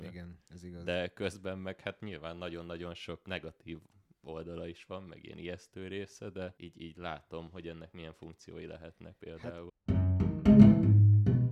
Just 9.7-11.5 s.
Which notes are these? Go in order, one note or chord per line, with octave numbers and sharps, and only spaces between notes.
F#2
D#3
D3 G#3
A2 E3
G#2
B2